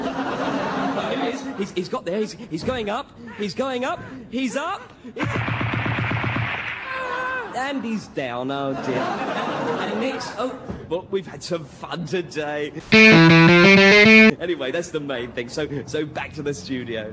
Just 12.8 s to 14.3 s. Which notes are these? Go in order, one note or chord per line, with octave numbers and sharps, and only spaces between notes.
A3
E3
E3
F3
G3
G3
G#3
A3